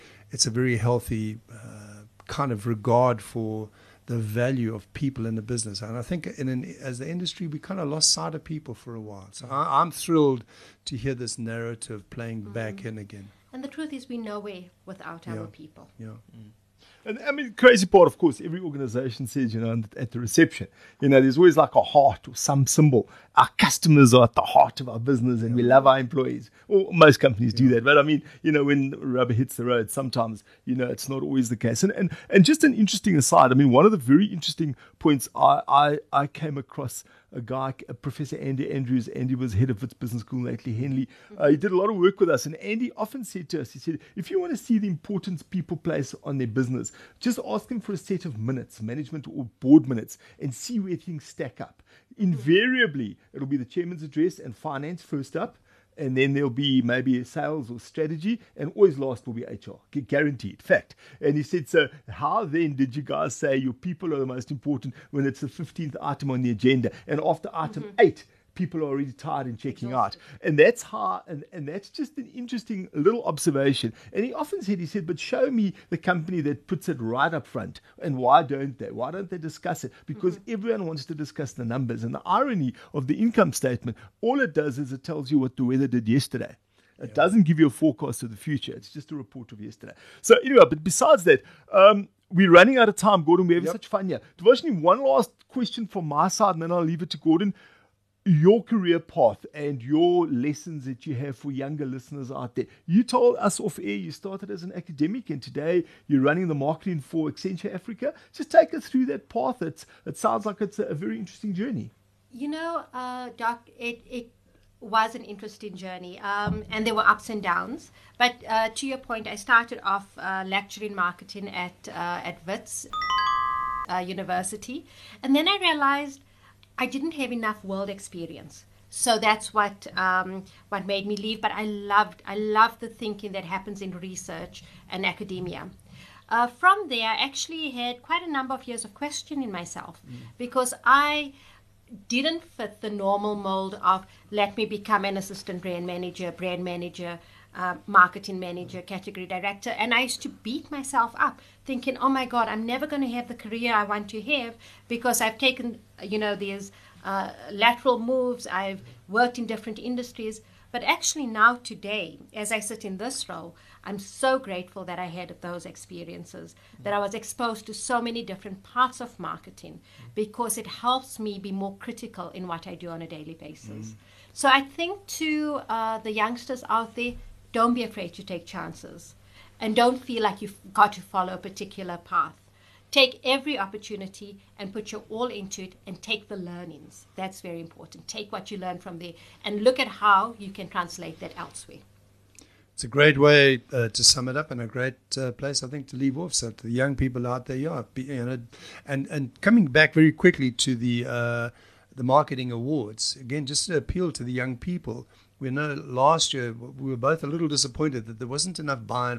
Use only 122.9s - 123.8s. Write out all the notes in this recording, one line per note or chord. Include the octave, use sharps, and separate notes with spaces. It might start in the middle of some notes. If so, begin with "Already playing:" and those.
D#6
B6
C6
G#6
D6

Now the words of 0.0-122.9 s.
it's a very healthy uh, kind of regard for the value of people in the business. And I think in an, as the industry, we kind of lost sight of people for a while. So I, am thrilled to hear this narrative playing mm-hmm. back in again. And the truth is, we nowhere without yeah. our people. Yeah. Mm. And I mean, crazy part, of course, every organization says, you know, at the reception, you know, there's always like a heart or some symbol. Our customers are at the heart of our business and yeah. we love our employees. Well, most companies yeah. do that. But I mean, you know, when rubber hits the road, sometimes, you know, it's not always the case. And, and, and just an interesting aside, I mean, one of the very interesting points I, I, I came across a guy, a Professor Andy Andrews. Andy was head of its business school, lately. Henley. Uh, he did a lot of work with us. And Andy often said to us, he said, if you want to see the importance people place on their business, just ask them for a set of minutes, management or board minutes, and see where things stack up. Invariably, it'll be the chairman's address and finance first up and then there'll be maybe sales or strategy, and always last will be HR, guaranteed, fact. And he said, so how then did you guys say your people are the most important when it's the 15th item on the agenda? And after item mm-hmm. eight, people are already tired and checking out. And that's how, and, and that's just an interesting little observation. And he often said, he said, but show me the company that puts it right up front. And why don't they? Why don't they discuss it? Because mm-hmm. everyone wants to discuss the numbers. And the irony of the income statement, all it does is it tells you what the weather did yesterday. It yeah. doesn't give you a forecast of the future. It's just a report of yesterday. So anyway, but besides that, um, we're running out of time, Gordon. We're having yep. such fun here. Devashni, one last question from my side, and then I'll leave it to Gordon your career path and your lessons that you have for younger listeners out there. You told us off air you started as an academic and today you're running the marketing for Accenture Africa. Just take us through that path. It's, it sounds like it's a, very interesting journey. You know, uh, Doc, it, it was an interesting journey um, and there were ups and downs. But uh, to your point, I started off uh, lecturing marketing at, uh, at Wits